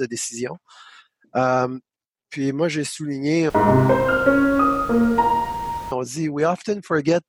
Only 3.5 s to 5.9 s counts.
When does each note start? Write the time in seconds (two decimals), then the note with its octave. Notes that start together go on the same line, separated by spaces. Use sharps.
3.55 G#2
3.68 C3
3.89 C5
4.08 F6
4.26 C#4
4.59 D#6
4.89 A#3
5.18 A#5